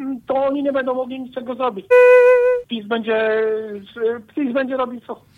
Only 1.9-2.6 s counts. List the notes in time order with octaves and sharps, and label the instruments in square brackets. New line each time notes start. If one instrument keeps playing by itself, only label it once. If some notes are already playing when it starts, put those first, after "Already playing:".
Already playing: [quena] B4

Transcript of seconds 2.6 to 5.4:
PiS będzie, e, PiS będzie robić co